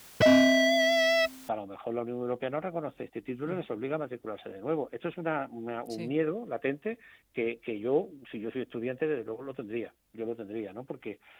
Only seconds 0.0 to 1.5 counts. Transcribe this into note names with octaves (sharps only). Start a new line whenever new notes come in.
C4 D#5 E5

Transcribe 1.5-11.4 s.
a lo mejor la Unión Europea no reconoce este título y les obliga a matricularse de nuevo. Esto es una, un miedo latente que, que yo, si yo soy estudiante, desde luego lo tendría yo lo tendría, ¿no? Porque